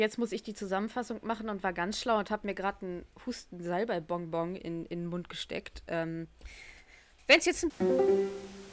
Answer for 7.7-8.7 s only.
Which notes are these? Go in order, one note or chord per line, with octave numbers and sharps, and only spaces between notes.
F#3
C4
G4
G3